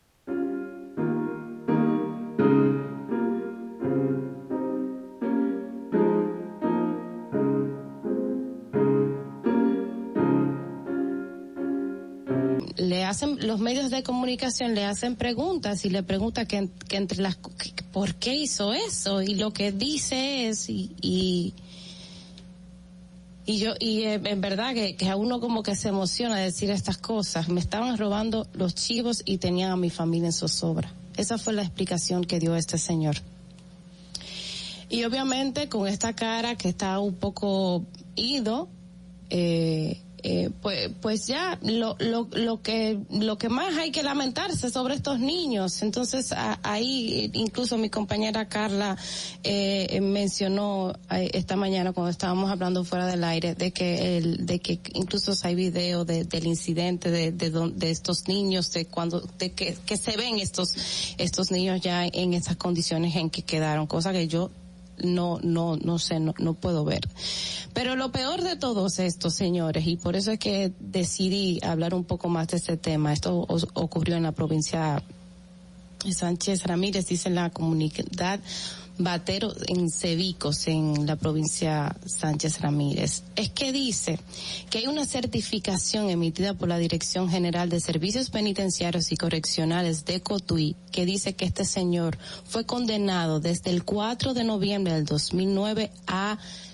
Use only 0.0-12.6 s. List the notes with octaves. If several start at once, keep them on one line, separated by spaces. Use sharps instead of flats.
G3 C#4 F4
D#3 G3 A#3 F4
D#3 G3 A#3 D#4
C#3 G#3 D#4
G3 A#3 F4
C#3 G3 C4 F4
G3 C4 D#4
G3 A#3 C#4
F3 G#3 D#4
F3 A#3 D#4
C#3 G#3 D#4
A#2 G#3 C4
C#3 G#3 D#4
G3 A#3 C#4
C#3 F3 G#3 D#4
G3 C#4 F4
G3 C#4 F4
C3 G3 C#4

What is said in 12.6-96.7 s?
le hacen los medios de comunicación le hacen preguntas y le pregunta que, entre las por qué hizo eso y lo que dice es y, y Y yo, y eh, en verdad que, que a uno como que se emociona decir estas cosas. Me estaban robando los chivos y tenían a mi familia en zozobra. Esa fue la explicación que dio este señor. Y obviamente con esta cara que está un poco ido, eh, eh, pues, pues ya lo, lo, lo que lo que más hay que lamentarse sobre estos niños. Entonces ahí incluso mi compañera Carla eh, mencionó eh, esta mañana cuando estábamos hablando fuera del aire de que el, de que incluso hay video de, del incidente de, de, de estos niños de cuando de que, que se ven estos estos niños ya en esas condiciones en que quedaron, cosa que yo no, no, no sé, no, no puedo ver. Pero lo peor de todos estos señores, y por eso es que decidí hablar un poco más de este tema, esto ocurrió en la provincia Sánchez Ramírez, dice en la comunidad Batero en Cevicos, en la provincia Sánchez Ramírez. Es que dice que hay una certificación emitida por la Dirección General de Servicios Penitenciarios y Correccionales de Cotuí que dice que este señor fue condenado desde el 4 de noviembre del 2009 a